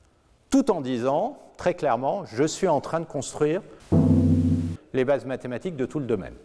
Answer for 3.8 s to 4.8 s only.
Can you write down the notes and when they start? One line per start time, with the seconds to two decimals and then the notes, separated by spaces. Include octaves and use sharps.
3.92 F#2 D#3 E3 A3 B3 C4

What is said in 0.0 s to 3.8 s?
tout en disant très clairement, je suis en train de construire